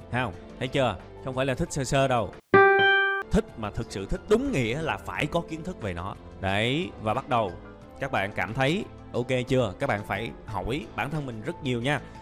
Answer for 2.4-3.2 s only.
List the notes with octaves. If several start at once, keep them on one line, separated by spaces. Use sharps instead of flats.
G4
G5